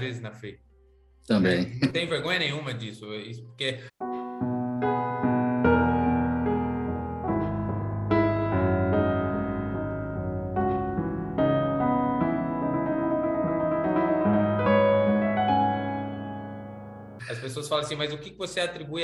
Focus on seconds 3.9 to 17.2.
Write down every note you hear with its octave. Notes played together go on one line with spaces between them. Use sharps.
B3 F#4
B2
B3 G#4
B2
E2 A#4
B2
G#3 G#4
E2
F#4
G#1 E4
G#1
G#3 E4
F#2
G#3 D#4
G#1
G#1 D#4
F#2
C#2 F#4
E3
C#3 D#4
B3
E3 E4
C#3 D#4
E4
D#4
B3 E4
D#4
E4
D#4
E3 E4
D#4
E4
F#3 D#4
E4
D#4
G#2 E4
D#4
B4
G#2 C#5
G#2
E5
F#5
C#4 G#5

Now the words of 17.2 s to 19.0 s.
as pessoas falam assim, mas o que você atribui